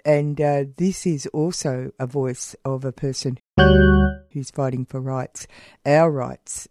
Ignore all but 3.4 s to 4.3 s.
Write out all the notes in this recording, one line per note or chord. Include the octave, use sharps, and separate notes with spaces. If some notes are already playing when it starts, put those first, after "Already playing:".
D2 G3 F#4 C#5 F#6 G6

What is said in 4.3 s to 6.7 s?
who's fighting for rights, our rights,